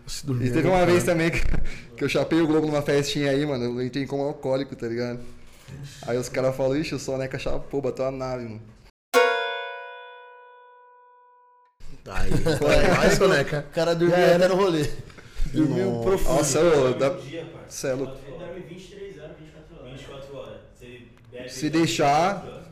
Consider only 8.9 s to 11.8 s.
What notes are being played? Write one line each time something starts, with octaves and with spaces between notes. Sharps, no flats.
A#4 B4 C#5 F5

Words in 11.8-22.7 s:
Aí, vai, Soneca. O cara dormiu até no rolê. Dormiu Nossa. profundo. Nossa, ô, dá... Um dia, parça. Cê é louco. Ele dorme 23 anos, 24 horas. 24 horas. Você bebe Se deixar- 24 horas.